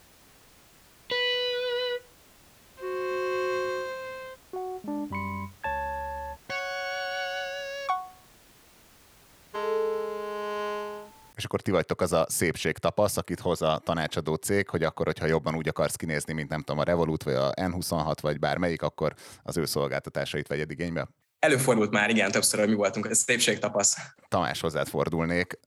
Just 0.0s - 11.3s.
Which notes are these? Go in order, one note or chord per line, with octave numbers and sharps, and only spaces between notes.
B4
F#4 C5
F#4 F#5
G#3 D4
F#2 G3 B5 C6 C#7
C#2 C#5 A5 G#6
C#5 F#5
F#5 C#6
G#3 A4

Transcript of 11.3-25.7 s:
És akkor ti vagytok az a szépség tapasz, akit hoz a tanácsadó cég, hogy akkor, hogyha jobban úgy akarsz kinézni, mint nem tudom, a Revolut, vagy a N26, vagy bármelyik, akkor az ő szolgáltatásait vegyed igénybe? Előfordult már, igen, többször, hogy mi voltunk, ez szépségtapasz. Tamás, hozzád fordulnék.